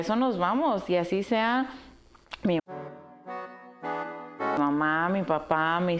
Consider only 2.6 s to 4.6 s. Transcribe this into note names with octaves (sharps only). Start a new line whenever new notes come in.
E2 D3 F#3
F#3 B3 F#4
E3 B3 D4 G#4 B4
A2 G#3 C#4 F#4 A4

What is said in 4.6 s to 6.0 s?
mamá, mi papá, mi